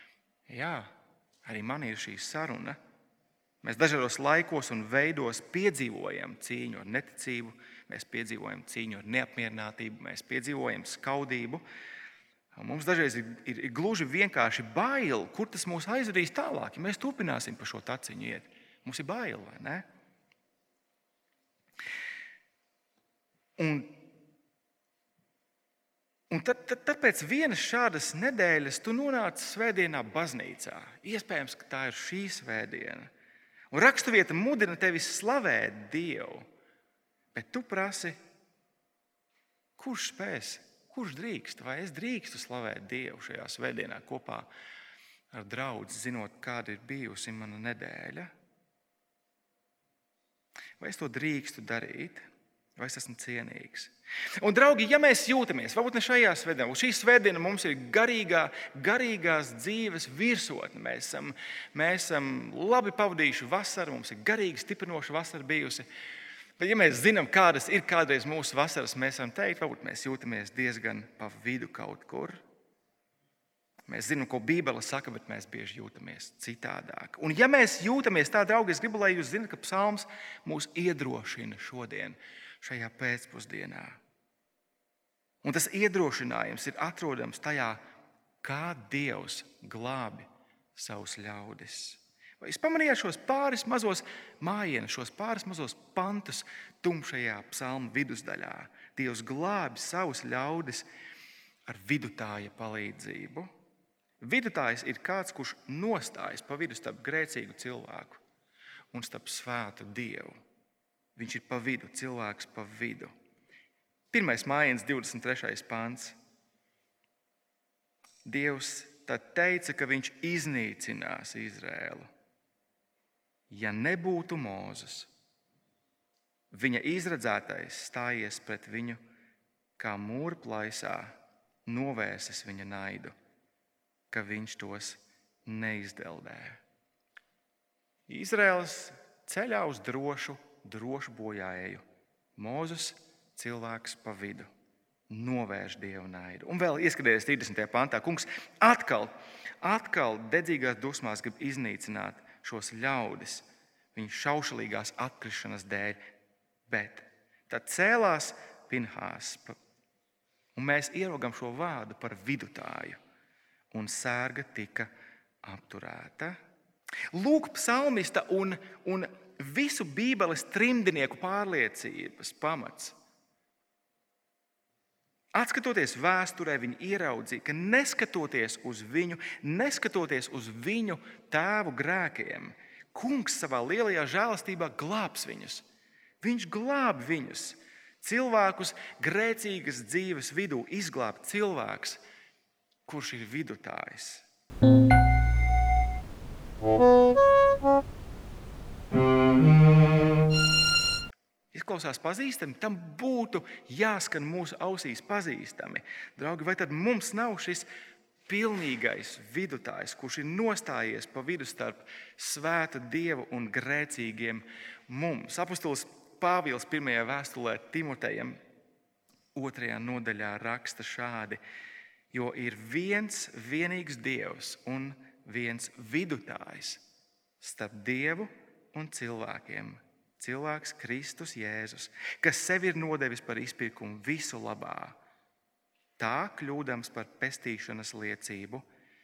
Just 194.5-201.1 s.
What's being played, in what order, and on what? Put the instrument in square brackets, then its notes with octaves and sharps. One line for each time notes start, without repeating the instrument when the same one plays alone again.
[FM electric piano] A#2 C4
A#1 F#5 C7
[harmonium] A2
B3
C#5
C#4
[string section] C3
D#3
F6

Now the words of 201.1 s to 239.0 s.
Izklausās pazīstami, tam būtu jāskan mūsu ausīs pazīstami. Draugi, vai tad mums nav šis pilnīgais vidutājs, kurš ir nostājies pa vidu starp svētu dievu un grēcīgiem mums? Apostols Pāvils pirmajā vēstulē Timotejam, otrajā nodaļā raksta šādi: Jo ir viens vienīgs dievs un viens vidutājs starp dievu un cilvēkiem cilvēks Kristus Jēzus, kas sevi ir nodevis par izpirkumu visu labā, tā kļūdams par pestīšanas liecību,